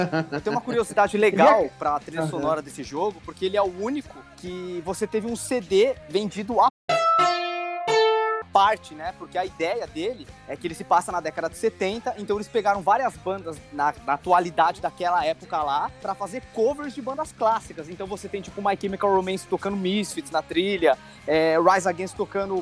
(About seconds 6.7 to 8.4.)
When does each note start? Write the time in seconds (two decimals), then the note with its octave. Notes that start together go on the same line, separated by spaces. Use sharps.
6.89 E5
7.19 F4
7.88 A4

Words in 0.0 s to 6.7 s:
Eu tenho uma curiosidade legal pra trilha Aham. sonora desse jogo, porque ele é o único que você teve um CD vendido à